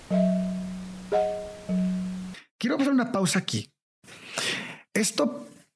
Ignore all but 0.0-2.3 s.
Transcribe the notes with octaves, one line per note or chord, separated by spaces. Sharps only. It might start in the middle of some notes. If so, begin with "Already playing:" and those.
F#3 D#5 E5
G#4 D#5 F#5
F#3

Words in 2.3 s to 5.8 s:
quiero hacer una pausa aquí. Esto